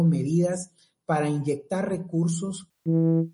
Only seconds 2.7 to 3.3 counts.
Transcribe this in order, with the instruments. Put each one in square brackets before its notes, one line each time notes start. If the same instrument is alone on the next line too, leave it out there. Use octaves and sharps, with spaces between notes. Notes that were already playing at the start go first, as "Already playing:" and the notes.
[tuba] E3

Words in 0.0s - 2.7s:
medidas para inyectar recursos,